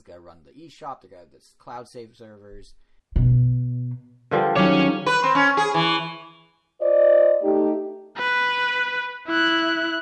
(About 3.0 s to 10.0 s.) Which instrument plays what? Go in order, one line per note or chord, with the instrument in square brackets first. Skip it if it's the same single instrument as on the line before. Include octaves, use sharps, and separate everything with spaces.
[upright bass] B2
[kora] D3 F3 G3 [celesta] A#4 B4 G5
[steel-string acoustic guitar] D#3 F#3 [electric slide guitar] C#4 C#5 [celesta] D6
[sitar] B4
C4
C#4
G#4
E3
[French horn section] F4 C5 D5 D#5
A3 D#4 G4
[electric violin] B4
E4 F#6